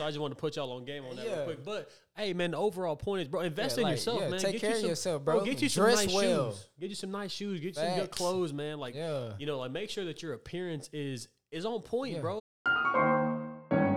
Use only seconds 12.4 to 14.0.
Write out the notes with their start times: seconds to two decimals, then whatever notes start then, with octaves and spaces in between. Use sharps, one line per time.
12.66 F6
12.76 D#6
12.85 C#6
12.94 D#2 D#3 C5 C6
13.71 G#1 G2 D#3 C#4 C#5